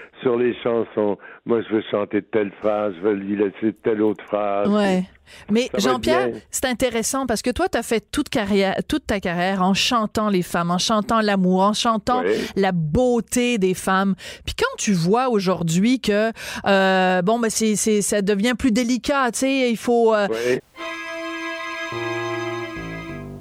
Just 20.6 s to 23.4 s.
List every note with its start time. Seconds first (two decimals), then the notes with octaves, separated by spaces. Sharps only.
20.77 E4 C6 D#6
21.92 A#2
22.76 A1
23.09 G1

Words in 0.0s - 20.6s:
sur les chansons. Moi, je veux chanter telle phrase, je veux lui laisser telle autre phrase. Ouais. Mais Jean-Pierre, c'est intéressant parce que toi, tu as fait toute, carrière, toute ta carrière en chantant les femmes, en chantant l'amour, en chantant Oui. la beauté des femmes. Puis quand tu vois aujourd'hui que euh, bon, ben c'est, c'est, ça devient plus délicat, tu sais, il faut euh, Oui.